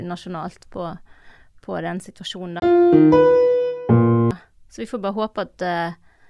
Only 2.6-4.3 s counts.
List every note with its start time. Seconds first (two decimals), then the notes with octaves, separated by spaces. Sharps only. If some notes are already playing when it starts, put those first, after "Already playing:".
2.62 F4
2.92 D#3
3.12 B4
3.89 A#2